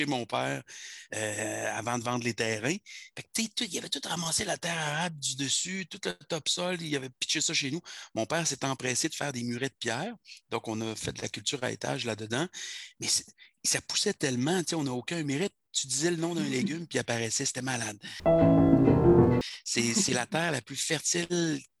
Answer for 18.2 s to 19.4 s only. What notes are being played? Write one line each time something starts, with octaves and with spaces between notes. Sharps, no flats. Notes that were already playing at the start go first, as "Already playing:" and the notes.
E3 E5
A1
A1
C3
E1
F3
B2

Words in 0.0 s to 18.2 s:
mon père euh, avant de vendre les terrains. il avait tout ramassé la terre arabe du dessus, tout le topsol, il avait pitché ça chez nous. Mon père s'est empressé de faire des murets de pierre, donc on a fait de la culture à étage là-dedans. Mais ça poussait tellement, on n'a aucun mérite. Tu disais le nom d'un légume, puis il apparaissait, c'était malade.